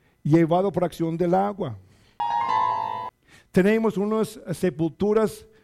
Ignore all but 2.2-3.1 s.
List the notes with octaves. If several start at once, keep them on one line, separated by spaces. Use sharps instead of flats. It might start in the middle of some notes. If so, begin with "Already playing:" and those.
Already playing: G#5 A#5
G#5 A#5
C6
A5 B5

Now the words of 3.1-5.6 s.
Tenemos unas sepulturas